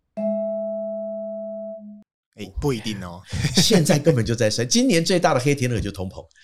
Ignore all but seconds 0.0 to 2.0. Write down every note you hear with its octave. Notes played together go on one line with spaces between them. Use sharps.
G#3 E5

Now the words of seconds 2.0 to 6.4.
哎、欸，不一定哦。现在根本就在升，今年最大的黑天鹅就是通膨。